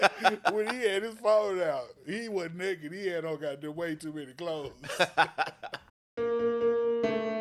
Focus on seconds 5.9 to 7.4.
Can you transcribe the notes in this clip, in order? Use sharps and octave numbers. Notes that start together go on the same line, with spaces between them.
A#3
A#3
A#3
A3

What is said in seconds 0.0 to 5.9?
when he had his phone out, he wasn't naked. He had on goddamn way too many clothes.